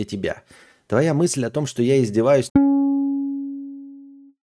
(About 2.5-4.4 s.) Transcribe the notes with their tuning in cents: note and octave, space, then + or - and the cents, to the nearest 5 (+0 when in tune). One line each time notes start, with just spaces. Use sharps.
C#4 +0